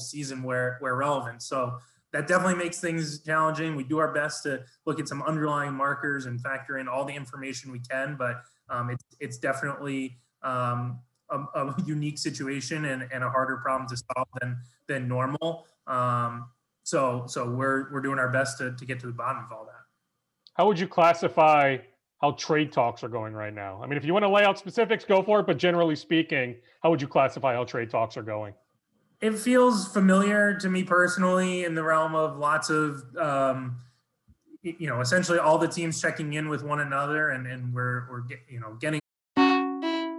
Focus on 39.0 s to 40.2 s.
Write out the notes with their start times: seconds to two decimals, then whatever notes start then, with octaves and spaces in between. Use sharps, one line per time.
39.37 C#4 F#4
39.83 E4